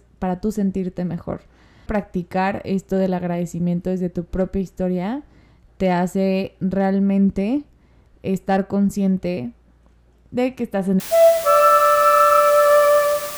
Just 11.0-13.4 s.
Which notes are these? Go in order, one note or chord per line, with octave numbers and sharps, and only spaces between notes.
E5
D5 E6